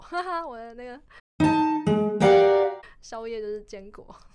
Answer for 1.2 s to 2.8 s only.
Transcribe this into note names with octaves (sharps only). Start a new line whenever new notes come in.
D#4 A5
G#3
F#4 G4 A#4 D5 F5 F#5